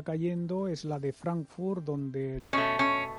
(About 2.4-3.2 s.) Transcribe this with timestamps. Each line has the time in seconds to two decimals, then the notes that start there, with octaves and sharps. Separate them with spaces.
2.53 B2 A3 C#4
2.79 C#4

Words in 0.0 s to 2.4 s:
cayendo es la de Frankfurt, donde